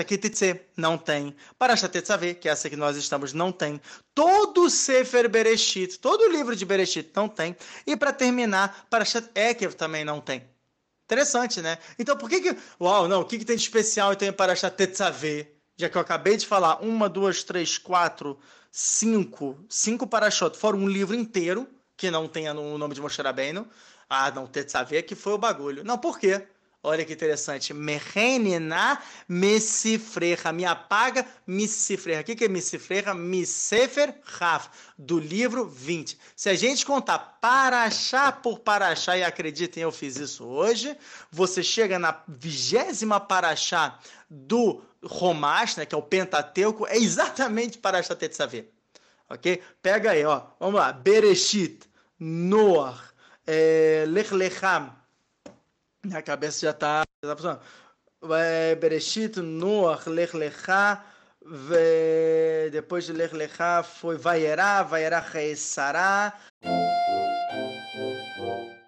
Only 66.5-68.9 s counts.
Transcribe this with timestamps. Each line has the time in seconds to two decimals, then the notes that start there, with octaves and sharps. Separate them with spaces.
66.64 F2 A2 F5
67.07 G2 A#2
67.50 A2 C3 G5
67.94 A2 C3
68.37 G2 A#2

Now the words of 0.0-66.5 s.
Kititze, não tem. Parashá Tetzaveh, que é essa que nós estamos, não tem. Todo o Sefer Bereshit, todo o livro de Bereshit não tem. E para terminar, Parashá Ekev também não tem. Interessante, né? Então por que que... Uau, não, o que, que tem de especial então em Parashat Tetzaveh? Já que eu acabei de falar, uma, duas, três, quatro, cinco, cinco Parashot, fora um livro inteiro, que não tenha o nome de Moshe Rabbeinu. Ah, não, Tetzaveh que foi o bagulho. Não, por quê? Olha que interessante. Merenina Messifreja. Me apaga Messifreja. O que, que é Messifreja? Missefer Raf. Do livro 20. Se a gente contar paraxá por paraxá, e acreditem, eu fiz isso hoje, você chega na vigésima paraxá do Romash, né, que é o Pentateuco, é exatamente paraxá Tetzaveh. Ok? Pega aí, ó. Vamos lá. Bereshit, Noah, é, Lech Minha cabeça já está tá funcionando. Bereshit, Noach, Lech Lechá, depois de Lech Lechá foi Vayerá, Vayerá Chaesará,